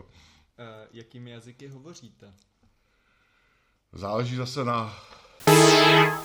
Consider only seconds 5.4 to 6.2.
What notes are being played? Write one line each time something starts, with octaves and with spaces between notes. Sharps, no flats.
D#3 E4 G#4 A4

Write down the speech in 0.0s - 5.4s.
Uh, jakými jazyky hovoříte? Záleží zase na